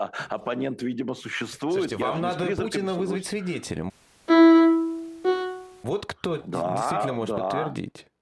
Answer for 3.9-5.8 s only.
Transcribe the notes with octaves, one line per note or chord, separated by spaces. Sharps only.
E4
F#4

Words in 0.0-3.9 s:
оппонент, видимо, существует. Слушайте, Я вам надо Путина вызвать свидетелем.